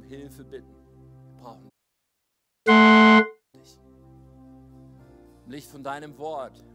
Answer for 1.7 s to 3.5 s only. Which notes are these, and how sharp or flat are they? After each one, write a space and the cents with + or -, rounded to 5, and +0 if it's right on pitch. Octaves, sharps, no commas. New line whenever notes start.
A3 +0 F#5 +0 C6 +0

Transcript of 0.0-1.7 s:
Hilfe bitten. Wir brauchen